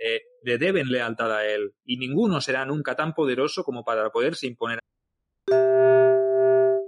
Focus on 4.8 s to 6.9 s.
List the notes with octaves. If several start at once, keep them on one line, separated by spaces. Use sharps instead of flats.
G4 E5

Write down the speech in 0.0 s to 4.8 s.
le deben lealtad a él y ninguno será nunca tan poderoso como para poderse imponer